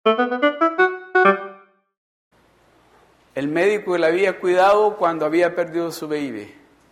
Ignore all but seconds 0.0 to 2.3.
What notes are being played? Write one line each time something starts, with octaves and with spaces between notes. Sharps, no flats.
A3
B3
B3
D4
E4
F#4
F#4
G3